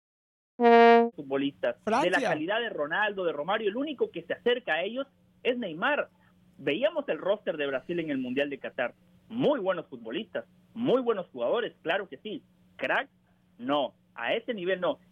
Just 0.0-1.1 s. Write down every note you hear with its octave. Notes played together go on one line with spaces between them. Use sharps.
A#3